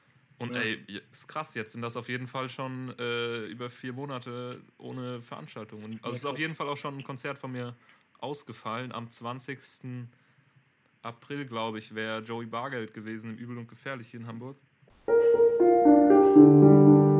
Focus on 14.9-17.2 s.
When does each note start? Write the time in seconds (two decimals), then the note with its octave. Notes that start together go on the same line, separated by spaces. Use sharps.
15.08 A#4
15.34 A#4
15.60 F4
15.85 D4
16.10 G4
16.35 D3
16.62 G3
16.87 D4